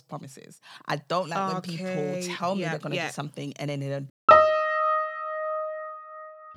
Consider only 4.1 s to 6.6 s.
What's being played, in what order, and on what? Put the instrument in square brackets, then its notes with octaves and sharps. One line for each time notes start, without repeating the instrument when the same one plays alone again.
[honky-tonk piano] D#5 E6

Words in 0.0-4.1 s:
promises. I don't like when people tell me they're gonna yeah. do something and then they don't